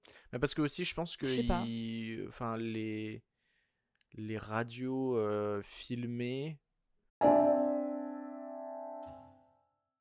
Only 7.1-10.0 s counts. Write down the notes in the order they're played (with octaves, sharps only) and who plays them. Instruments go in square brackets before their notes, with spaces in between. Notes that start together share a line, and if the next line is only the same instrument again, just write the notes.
[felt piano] C4 D4 D5 E5 G#5